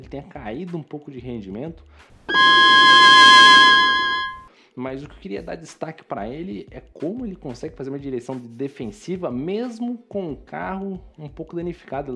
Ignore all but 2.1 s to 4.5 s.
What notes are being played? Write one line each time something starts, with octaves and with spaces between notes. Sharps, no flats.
C6 G#6